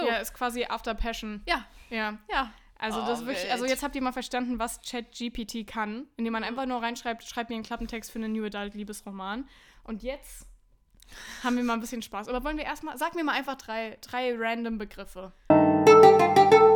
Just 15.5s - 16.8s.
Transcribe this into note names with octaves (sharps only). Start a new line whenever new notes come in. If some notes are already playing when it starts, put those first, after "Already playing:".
Already playing: G2 D#3 A3 D#4
A4
G4
F4
G4
A4